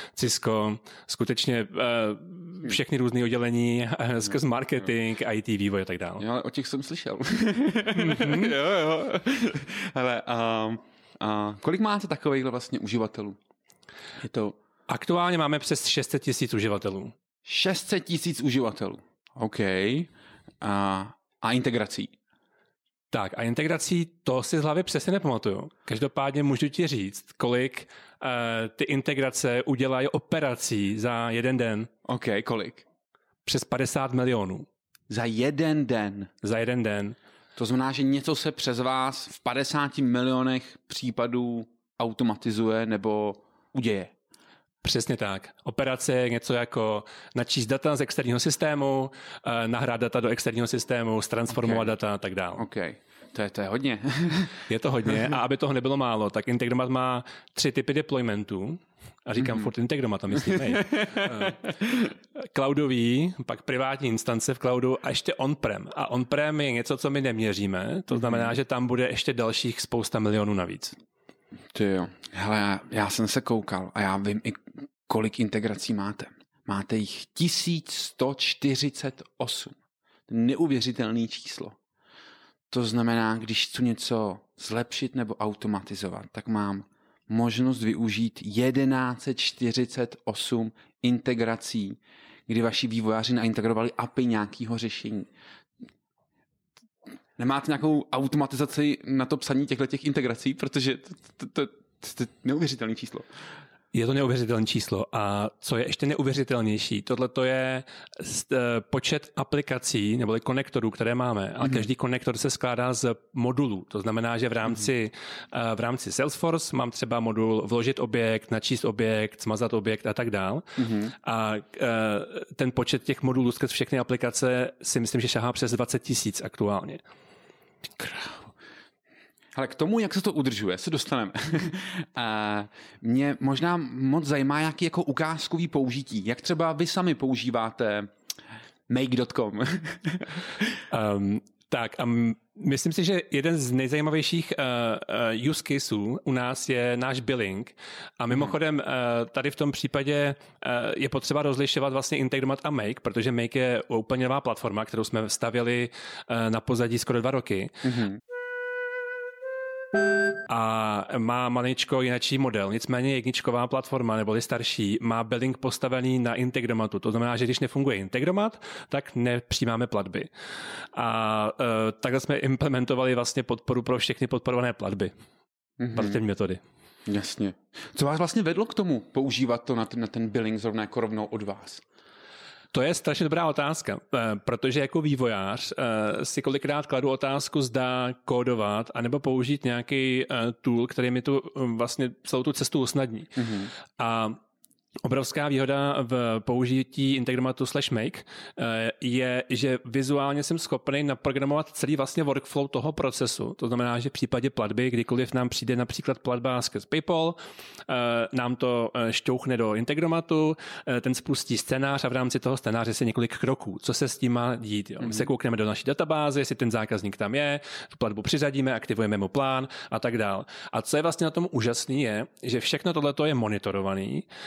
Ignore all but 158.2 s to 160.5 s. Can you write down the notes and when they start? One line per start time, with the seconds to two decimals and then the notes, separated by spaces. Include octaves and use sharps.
158.29 B4
159.41 C5
159.93 G#3 G4 E5 G6